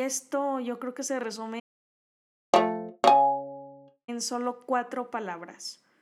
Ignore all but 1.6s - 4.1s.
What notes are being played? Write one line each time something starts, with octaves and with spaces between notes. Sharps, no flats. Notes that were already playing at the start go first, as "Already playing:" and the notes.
F3 A3
C#3 G#5